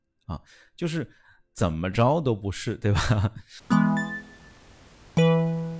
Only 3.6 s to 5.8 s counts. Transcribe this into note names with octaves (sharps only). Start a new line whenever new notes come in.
E3 G#3 B3
A6
E3 B4